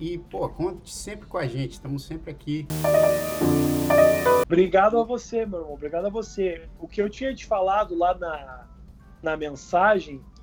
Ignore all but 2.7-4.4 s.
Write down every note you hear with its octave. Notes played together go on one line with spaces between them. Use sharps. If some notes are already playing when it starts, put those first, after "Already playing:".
Already playing: D#2 D#3
D5
D#5
D5
F2 D3 F3
D5
D#5
B4